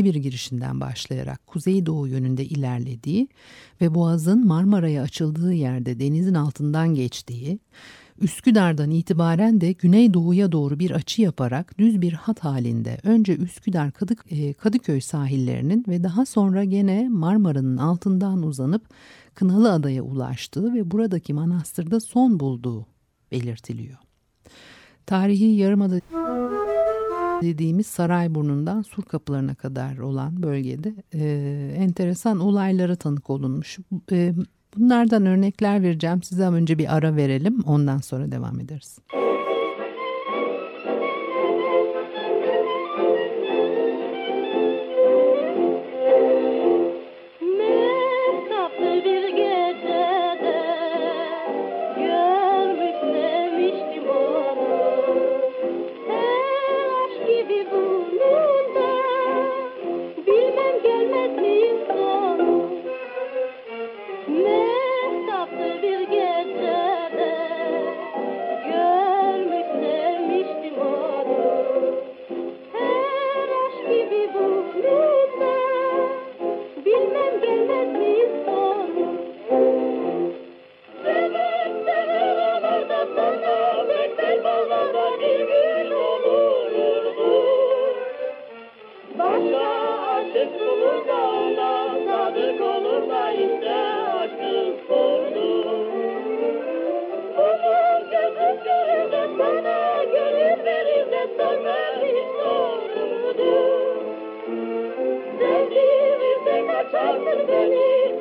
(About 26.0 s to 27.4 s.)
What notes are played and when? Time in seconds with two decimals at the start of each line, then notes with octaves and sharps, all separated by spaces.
26.11 E4
26.26 B3
26.49 G#4
26.67 E5
26.86 A4
27.09 F4